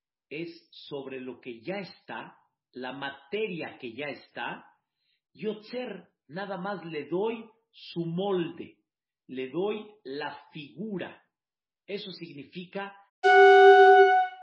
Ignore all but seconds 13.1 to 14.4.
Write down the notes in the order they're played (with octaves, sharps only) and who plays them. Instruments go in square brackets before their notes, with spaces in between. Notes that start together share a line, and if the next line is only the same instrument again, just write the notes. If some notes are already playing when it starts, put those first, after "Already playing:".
[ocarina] G4 [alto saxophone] F#5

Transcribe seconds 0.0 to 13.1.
es sobre lo que ya está la materia que ya está, Yotzer nada más le doy su molde, le doy la figura. Eso significa